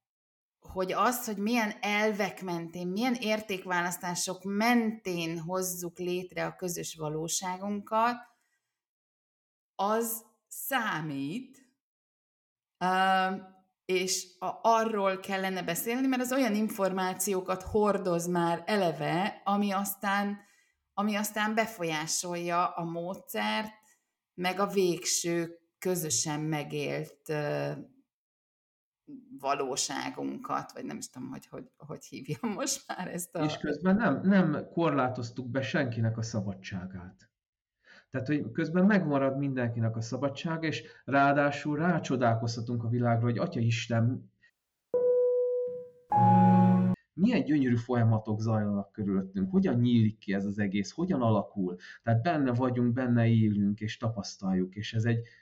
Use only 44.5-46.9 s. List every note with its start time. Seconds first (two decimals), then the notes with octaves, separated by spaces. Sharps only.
44.94 B4
46.12 A#2 F#3 G#5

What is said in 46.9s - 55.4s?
milyen gyönyörű folyamatok zajlanak körülöttünk, hogyan nyílik ki ez az egész, hogyan alakul. Tehát benne vagyunk, benne élünk, és tapasztaljuk, és ez egy,